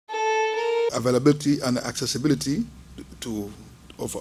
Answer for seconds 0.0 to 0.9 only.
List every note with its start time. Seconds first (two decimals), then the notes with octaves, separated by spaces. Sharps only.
0.10 A4
0.55 A#4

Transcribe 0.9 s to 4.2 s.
availability and accessibility to, of